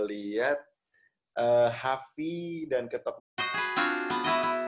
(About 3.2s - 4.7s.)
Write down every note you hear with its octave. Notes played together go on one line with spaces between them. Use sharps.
F#4 C5 D#5
G#4 B4
C4 D4 F4 F#4 C#5
B3
B3 E4 F#4 D#5
E4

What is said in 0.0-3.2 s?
lihat eh, Hafi dan Ketok